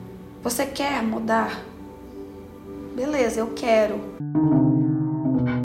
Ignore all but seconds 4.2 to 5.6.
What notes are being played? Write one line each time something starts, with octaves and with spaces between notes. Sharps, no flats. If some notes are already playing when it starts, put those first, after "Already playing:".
Already playing: D3
D#3
D3
C3
C3
B2